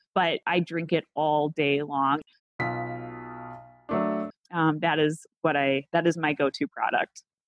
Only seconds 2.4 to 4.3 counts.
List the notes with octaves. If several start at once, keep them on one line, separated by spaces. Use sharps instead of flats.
B1 B2 F4 B6
F#3 A3 D4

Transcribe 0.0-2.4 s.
but I drink it all day long.